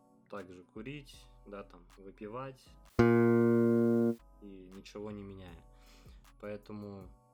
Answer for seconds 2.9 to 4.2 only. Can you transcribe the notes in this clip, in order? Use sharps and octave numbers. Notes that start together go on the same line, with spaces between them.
A#2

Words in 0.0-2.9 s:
также курить, да, там, выпивать